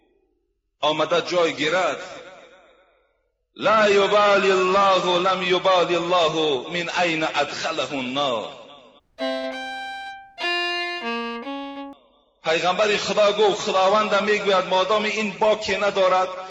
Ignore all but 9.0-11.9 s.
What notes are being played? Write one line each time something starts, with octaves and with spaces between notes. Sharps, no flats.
C4 E5
G5
F4 F5
A#3
C#4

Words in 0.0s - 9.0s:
آمده جای گیرد. لا یبالی الله لم یبالی الله من عین ادخله النار.